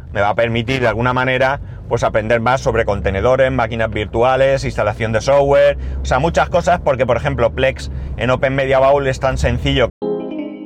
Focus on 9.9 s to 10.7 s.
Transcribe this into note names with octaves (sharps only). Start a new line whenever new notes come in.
F3 G#3 C4 E4 G#4
D#4
D#4
D4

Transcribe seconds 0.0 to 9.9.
Me va a permitir de alguna manera pues aprender más sobre contenedores, máquinas virtuales, instalación de software, o sea, muchas cosas porque, por ejemplo, Plex en Open Media Bowl es tan sencillo